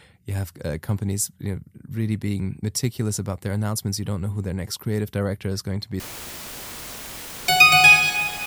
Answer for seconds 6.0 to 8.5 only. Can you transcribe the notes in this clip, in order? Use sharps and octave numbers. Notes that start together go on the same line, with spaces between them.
F#5
D#6
F#5
G#5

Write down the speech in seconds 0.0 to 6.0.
you have uh, companies you know, really being meticulous about their announcements. You don't know who their next creative director is going to be.